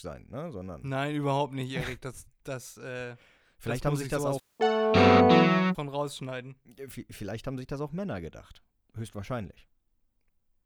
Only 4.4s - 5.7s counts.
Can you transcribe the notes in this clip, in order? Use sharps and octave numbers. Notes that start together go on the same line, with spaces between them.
A3 A4 F#5
G2 F#3 G3 B3 C4 C#7
E3 F#3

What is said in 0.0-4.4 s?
sein, ne? sondern Nein, überhaupt nicht, Erik. Das, das, äh, vielleicht das haben sich ich das auch